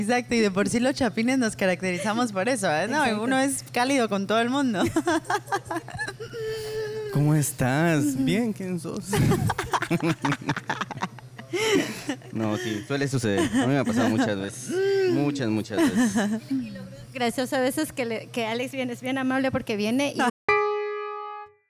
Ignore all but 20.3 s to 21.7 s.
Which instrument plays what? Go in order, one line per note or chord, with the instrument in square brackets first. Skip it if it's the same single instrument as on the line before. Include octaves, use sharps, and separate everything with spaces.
[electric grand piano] G#4 D6 B6 D7